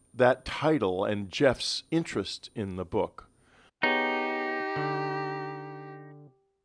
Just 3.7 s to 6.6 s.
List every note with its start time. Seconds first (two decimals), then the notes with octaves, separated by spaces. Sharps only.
3.83 B3 D#4 G4 G#4 C#5
4.76 D3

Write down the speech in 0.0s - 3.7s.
that title and Jeff's interest in the book